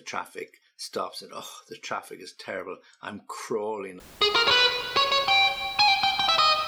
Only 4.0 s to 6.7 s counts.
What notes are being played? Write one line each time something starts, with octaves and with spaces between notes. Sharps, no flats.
G#4
A#4
C#5
B4
C#5
C#5
G5
G#5
G5
G5
G5
E5
D#5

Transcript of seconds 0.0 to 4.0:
traffic stops and oh the traffic is terrible. I'm crawling